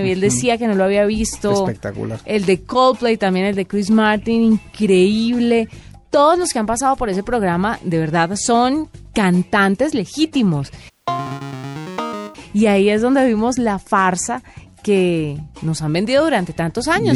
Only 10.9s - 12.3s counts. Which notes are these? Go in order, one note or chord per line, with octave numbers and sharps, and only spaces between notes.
C3 F4
C#3
C3
C#3
C#3
C3
C#3
D#3
F#3
A#3 D#4
G#3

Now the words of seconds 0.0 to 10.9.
vi el decía que no lo había visto. Espectacular. El de Coldplay, también el de Chris Martin, increíble. Todos los que han pasado por ese programa, de verdad, son cantantes legítimos.